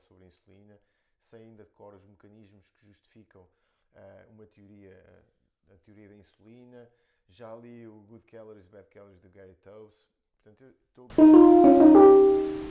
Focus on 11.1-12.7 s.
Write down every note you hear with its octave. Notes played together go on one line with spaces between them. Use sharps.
D#4
F4
C#4
D#4
G4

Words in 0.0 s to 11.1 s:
sobre a insulina, sei ainda de cor os mecanismos que justificam eh, uma teoria, eh, a teoria da insulina, já li o Good Calories, Bad Calories de Gary Toes, portanto eu estou